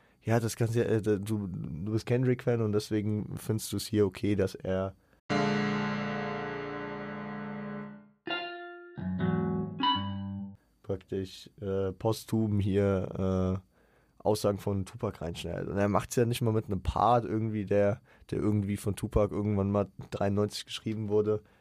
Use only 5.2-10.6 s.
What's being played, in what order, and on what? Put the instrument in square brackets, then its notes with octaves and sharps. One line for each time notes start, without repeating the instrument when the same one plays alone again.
[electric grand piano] A#1 D3 G#3 F5
[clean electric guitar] F4 F5
C#2 F#2
E2 G#2 F#3
C#4 B5
G2